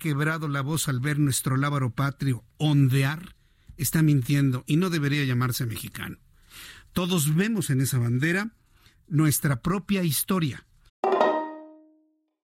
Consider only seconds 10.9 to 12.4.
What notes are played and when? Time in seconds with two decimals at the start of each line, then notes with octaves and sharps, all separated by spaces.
11.04 G4
11.12 F4
11.21 D#4